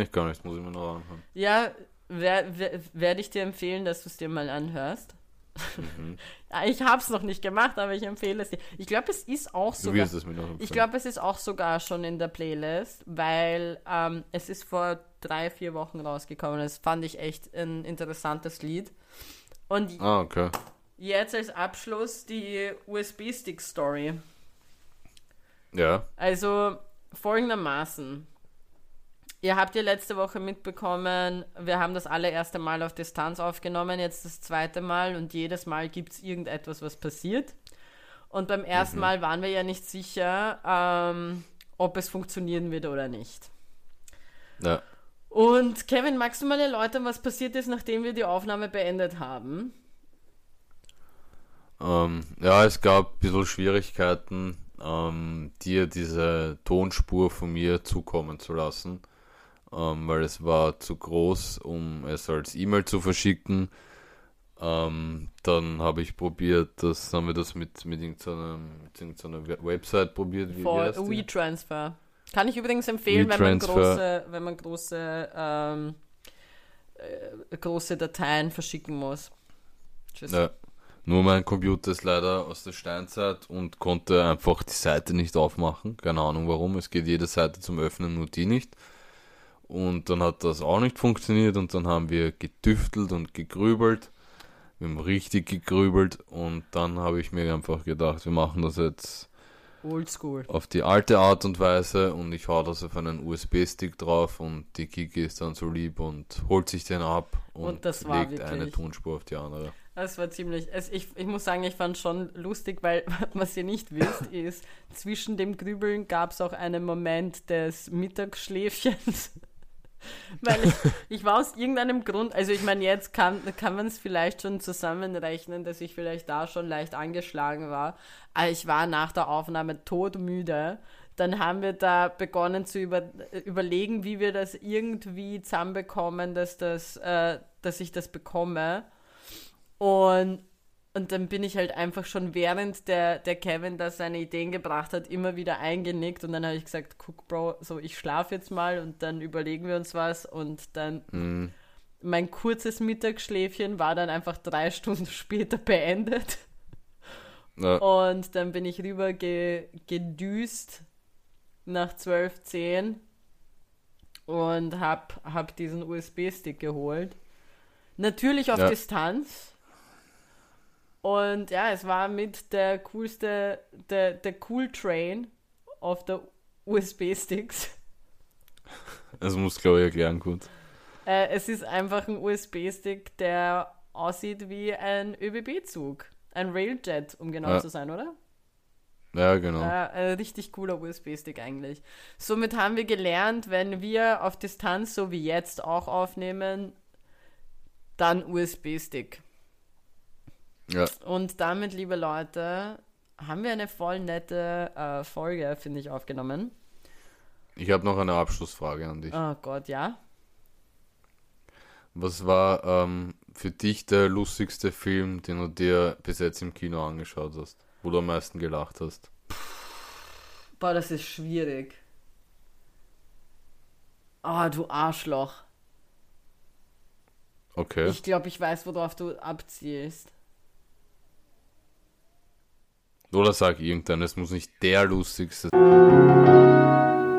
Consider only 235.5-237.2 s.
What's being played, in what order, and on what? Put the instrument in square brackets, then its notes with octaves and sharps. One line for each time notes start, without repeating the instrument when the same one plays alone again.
[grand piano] F3 [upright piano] F#4
[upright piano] F#4
[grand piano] C#3 [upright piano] F#4
[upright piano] F#4
[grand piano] D#4 [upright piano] F#4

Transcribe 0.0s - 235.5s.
ich gar nicht, muss ich mir noch anhören. Ja, wer, wer, werde ich dir empfehlen, dass du es dir mal anhörst. ja, ich habe es noch nicht gemacht, aber ich empfehle es dir. Ich glaube, es ist auch Du sogar. wirst es mir noch empfehlen. Ich glaube, es ist auch sogar schon in der Playlist, weil ähm, es ist vor drei, vier Wochen rausgekommen. Das fand ich echt ein interessantes Lied. Und Ah, okay. jetzt als Abschluss die USB-Stick-Story. Ja. Also folgendermaßen. Ihr habt ja letzte Woche mitbekommen, wir haben das allererste Mal auf Distanz aufgenommen, jetzt das zweite Mal und jedes Mal gibt es irgendetwas, was passiert. Und beim ersten Mal waren wir ja nicht sicher, ähm, ob es funktionieren wird oder nicht. Ja. Und Kevin, magst du mal erläutern, was passiert ist, nachdem wir die Aufnahme beendet haben? Ähm, ja, es gab ein bisschen Schwierigkeiten, ähm, dir diese Tonspur von mir zukommen zu lassen, ähm, weil es war zu groß, um es als E-Mail zu verschicken. Ähm, dann habe ich probiert, das haben wir das mit, mit irgendeiner, mit irgendeiner Website probiert. Wie die? WeTransfer. Kann ich übrigens empfehlen, wenn man große, wenn man große, ähm, äh, große Dateien verschicken muss. Tschüss. Ja. Nur mein Computer ist leider aus der Steinzeit und konnte einfach die Seite nicht aufmachen. Keine Ahnung warum. Es geht jede Seite zum Öffnen, nur die nicht. Und dann hat das auch nicht funktioniert und dann haben wir getüftelt und gegrübelt. Wir haben richtig gegrübelt und dann habe ich mir einfach gedacht, wir machen das jetzt Oldschool. auf die alte Art und Weise und ich hau das auf einen USB-Stick drauf und die Kiki ist dann so lieb und holt sich den ab und, Und legt eine Tonspur auf die andere. Das war ziemlich. Es, ich, ich muss sagen, ich fand schon lustig, weil was ihr nicht wisst, ist, zwischen dem Grübeln gab es auch einen Moment des Mittagsschläfchens. weil ich, ich war aus irgendeinem Grund, also ich meine, jetzt kann, kann man es vielleicht schon zusammenrechnen, dass ich vielleicht da schon leicht angeschlagen war. Aber ich war nach der Aufnahme todmüde. Dann haben wir da begonnen zu über, überlegen, wie wir das irgendwie zusammenbekommen, dass, das, äh, dass ich das bekomme. Und, und dann bin ich halt einfach schon während der, der Kevin da seine Ideen gebracht hat, immer wieder eingenickt und dann habe ich gesagt, guck Bro, so ich schlafe jetzt mal und dann überlegen wir uns was und dann Mhm. mein kurzes Mittagsschläfchen war dann einfach drei Stunden später beendet Ja. und dann bin ich rüber ge, gedüst nach 12.10 und hab, hab diesen USB-Stick geholt. Natürlich auf Ja. Distanz. Und ja, es war mit der coolste, der, der Cool Train auf der USB-Sticks. Das muss glaube ich erklären gut. Äh, es ist einfach ein USB-Stick, der aussieht wie ein ÖBB-Zug. Ein Railjet, um genau Ja. zu sein, oder? Ja, genau. Ja, ein richtig cooler USB-Stick eigentlich. Somit haben wir gelernt, wenn wir auf Distanz, so wie jetzt, auch aufnehmen, dann USB-Stick. Ja. Und damit, liebe Leute, haben wir eine voll nette äh, Folge, finde ich, aufgenommen. Ich habe noch eine Abschlussfrage an dich. Oh Gott, ja. Was war ähm, für dich der lustigste Film, den du dir bis jetzt im Kino angeschaut hast? Wo du am meisten gelacht hast? Boah, das ist schwierig. Ah, du Arschloch. Okay. Ich glaube, ich weiß, worauf du abzielst. Oder sag irgendeinen, es muss nicht der lustigste